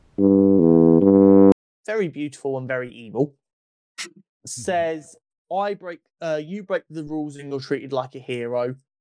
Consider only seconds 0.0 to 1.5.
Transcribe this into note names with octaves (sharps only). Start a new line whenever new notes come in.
G2
E2
G2